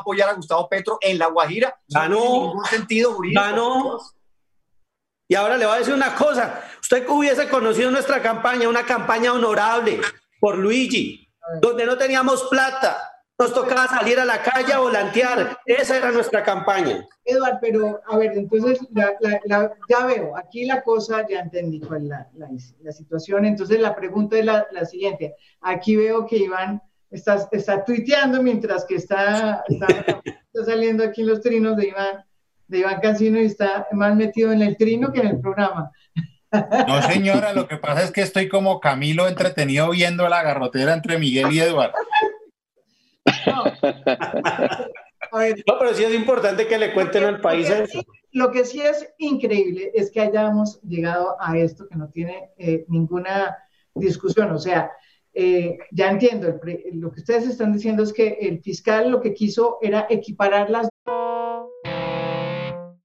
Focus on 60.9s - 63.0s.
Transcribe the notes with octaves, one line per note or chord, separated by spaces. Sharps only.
A#3 B4
C#2 E3 F3